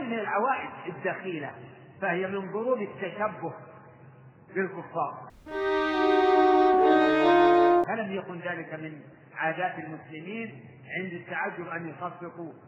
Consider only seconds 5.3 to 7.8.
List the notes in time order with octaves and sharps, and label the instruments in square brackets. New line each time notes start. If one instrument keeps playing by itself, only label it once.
[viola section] D#4 G4
[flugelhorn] F#4
[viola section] D3 D#4
[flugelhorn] F4